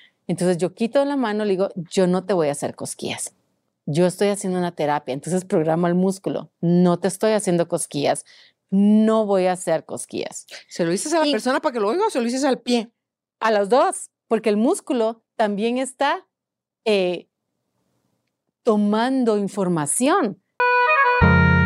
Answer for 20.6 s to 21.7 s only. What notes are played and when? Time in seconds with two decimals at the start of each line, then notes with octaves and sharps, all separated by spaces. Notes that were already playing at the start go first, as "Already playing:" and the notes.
Already playing: B4
20.87 D#5
20.96 C#5
21.04 B4
21.21 F2 C#3 F3 G#3 A#4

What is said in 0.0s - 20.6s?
Entonces yo quito la mano, le digo, yo no te voy a hacer cosquillas. Yo estoy haciendo una terapia, entonces programa el músculo. No te estoy haciendo cosquillas. No voy a hacer cosquillas. ¿Se lo dices a la Y- persona para que lo oiga o se lo dices al pie? A los dos, porque el músculo también está eh, tomando información.